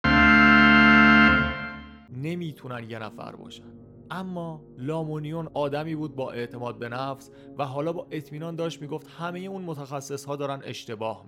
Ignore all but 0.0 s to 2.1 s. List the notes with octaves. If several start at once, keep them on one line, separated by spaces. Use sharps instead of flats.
D2 A3 C4 F5 C6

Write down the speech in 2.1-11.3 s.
نمی‌تونن یه نفر باشن. اما لامونیون آدمی بود با اعتماد به نفس و حالا با اطمینان داشت می‌گفت همه اون متخصص ها دارن اشتباه